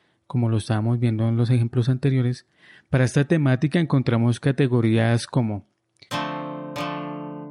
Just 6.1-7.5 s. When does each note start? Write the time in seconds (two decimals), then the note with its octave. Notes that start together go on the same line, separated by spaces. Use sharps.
6.11 D3 F3 A3 C4
6.76 D3 F3 A3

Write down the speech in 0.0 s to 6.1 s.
como lo estábamos viendo en los ejemplos anteriores. Para esta temática encontramos categorías como